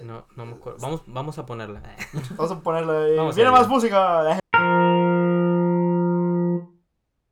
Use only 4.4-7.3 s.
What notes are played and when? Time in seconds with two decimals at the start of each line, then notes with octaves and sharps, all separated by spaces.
4.54 F3 A#4